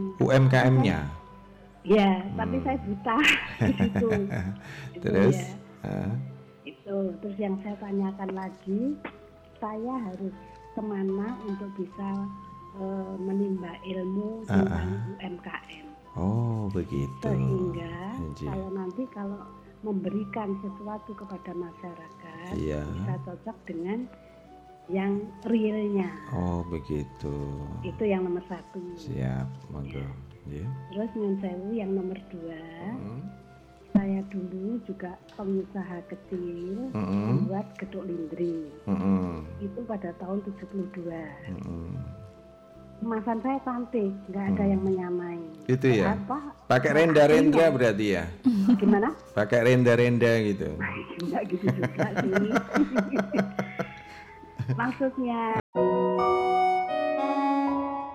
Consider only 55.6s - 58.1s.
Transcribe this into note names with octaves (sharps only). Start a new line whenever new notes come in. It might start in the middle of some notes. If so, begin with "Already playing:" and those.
F#3 B4 D#5 A#5
F#4 F#5 D6
D4 D#5
C#4
B5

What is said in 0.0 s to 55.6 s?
UMKM-nya. Ya, tapi Hmm. saya buta di situ. Itu Terus? ya. Ah, Itu. Terus yang saya tanyakan lagi, saya harus ke mana untuk bisa eh, menimba ilmu Ah, tentang ah. UMKM Oh begitu. sehingga Anji. saya nanti kalau memberikan sesuatu kepada masyarakat Iya. bisa cocok dengan yang realnya. Oh begitu. Itu yang nomor satu. Siap, monggo. Ya. Terus Nyun Sewu yang nomor dua, Hmm. Saya dulu juga pengusaha kecil Mm-mm. membuat gedung lindri. Mm-mm. Itu pada tahun 72. Mm-mm. Kemasan saya cantik, nggak ada Hmm. yang menyamai. Itu ya. Pakai renda-renda berarti ya. Gimana? Pakai renda-renda gitu. Enggak gitu juga sih. Maksudnya